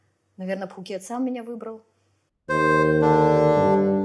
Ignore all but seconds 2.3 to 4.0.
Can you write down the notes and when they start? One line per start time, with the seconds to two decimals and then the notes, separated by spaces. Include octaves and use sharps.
2.49 D#2 C5
3.02 D3 D4
3.57 G2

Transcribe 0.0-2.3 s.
Наверное, Пхукет сам меня выбрал.